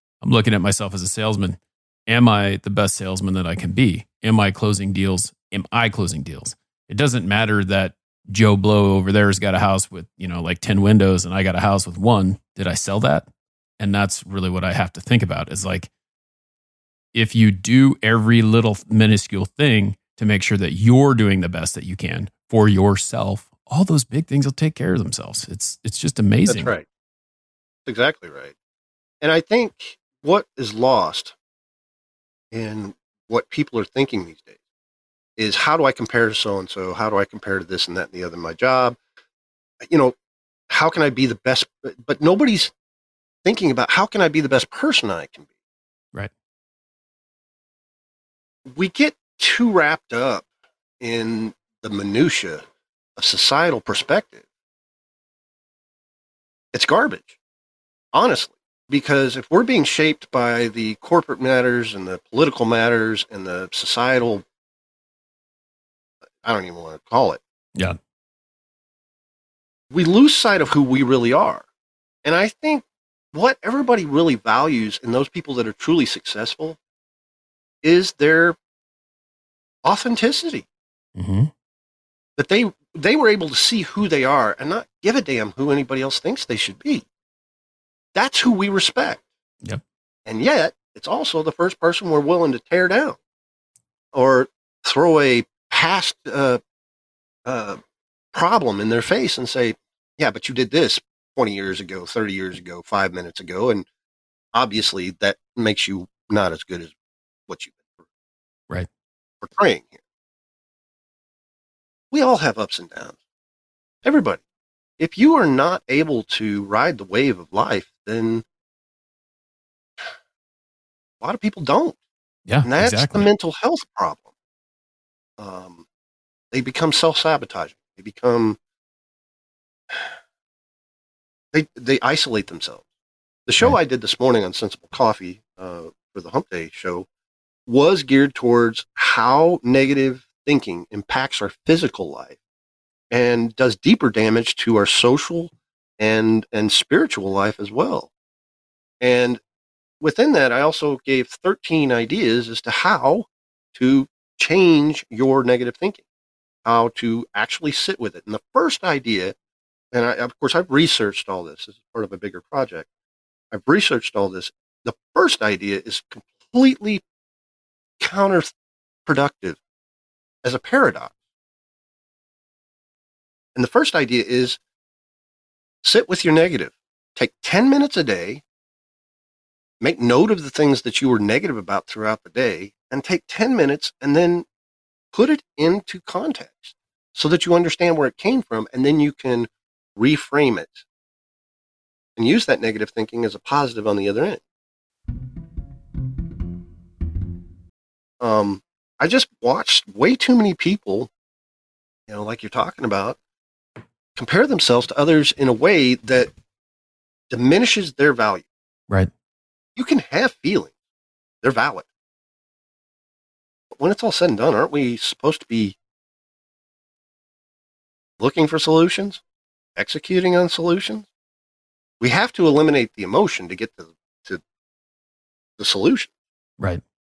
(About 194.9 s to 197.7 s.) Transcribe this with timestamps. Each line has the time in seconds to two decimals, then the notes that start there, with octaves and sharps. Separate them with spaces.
195.08 A#2
195.15 C3
195.36 E3
195.57 C#3
195.94 C#3
195.97 C3
196.18 E3
196.31 E2
196.40 F2
197.01 E2
197.15 G2
197.21 F2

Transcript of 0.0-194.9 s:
I'm looking at myself as a salesman. Am I the best salesman that I can be? Am I closing deals? Am I closing deals? It doesn't matter that Joe Blow over there has got a house with, you know, like 10 windows and I got a house with one. Did I sell that? And that's really what I have to think about is like, if you do every little minuscule thing to make sure that you're doing the best that you can for yourself, all those big things will take care of themselves. It's it's just amazing. That's right. That's exactly right. And I think what is lost in what people are thinking these days is how do I compare to so and so? How do I compare to this and that and the other in my job? You know, how can I be the best? But nobody's thinking about how can I be the best person I can be. Right. We get too wrapped up in the minutia of societal perspective. It's garbage, honestly, because if we're being shaped by the corporate matters and the political matters and the societal, I don't even want to call it. Yeah. We lose sight of who we really are. And I think what everybody really values in those people that are truly successful is their authenticity hmm that they they were able to see who they are and not give a damn who anybody else thinks they should be. That's who we respect. Yep. And yet, it's also the first person we're willing to tear down or throw a past uh, uh, problem in their face and say, "Yeah, but you did this 20 years ago, 30 years ago, five minutes ago, and obviously that makes you not as good as what you've been Right. portraying here." we all have ups and downs. Everybody. If you are not able to ride the wave of life, then a lot of people don't. Yeah. And that's exactly. the mental health problem. Um, they become self sabotaging. They become, they, they isolate themselves. The show Right. I did this morning on Sensible Coffee uh, for the Hump Day show was geared towards how negative thinking impacts our physical life and does deeper damage to our social and and spiritual life as well. And within that, I also gave 13 ideas as to how to change your negative thinking, how to actually sit with it. And the first idea, and I, of course, I've researched all this. This is part of a bigger project. I've researched all this. The first idea is completely counterproductive as a paradox. And the first idea is sit with your negative. Take 10 minutes a day, make note of the things that you were negative about throughout the day, and take 10 minutes and then put it into context so that you understand where it came from, and then you can reframe it and use that negative thinking as a positive on the other end.